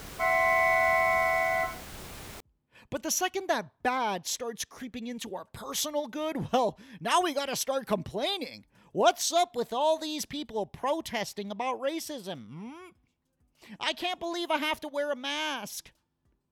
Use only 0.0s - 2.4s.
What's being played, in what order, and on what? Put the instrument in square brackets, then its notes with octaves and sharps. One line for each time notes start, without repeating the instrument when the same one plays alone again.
[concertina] E5 F#5 C6